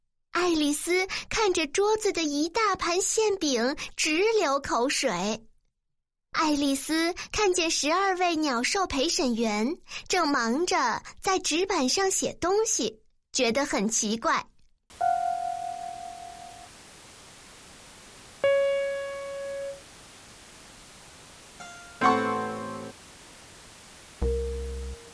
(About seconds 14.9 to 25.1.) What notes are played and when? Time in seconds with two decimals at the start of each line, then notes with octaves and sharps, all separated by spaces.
15.01 F5 F#5
18.44 C#5
21.60 F5
22.01 A1 B3 C4 A4 F#5 C#6
24.22 C2 A#4